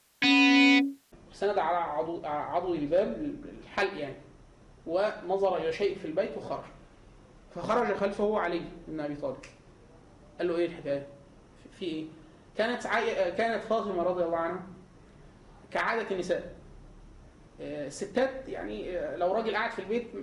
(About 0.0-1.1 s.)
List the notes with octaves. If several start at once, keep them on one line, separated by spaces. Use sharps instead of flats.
B3 C#4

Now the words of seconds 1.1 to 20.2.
سند على عضو عضو الباب الحلق يعني. ونظر إلى شيء في البيت وخرج. فخرج خلفه علي بن أبي طالب. قال له إيه الحكاية؟ في- إيه؟ كانت عي... كانت فاطمة رضي الله عنها كعادة النساء. آه، الستات يعني آه، لو راجل قاعد في البيت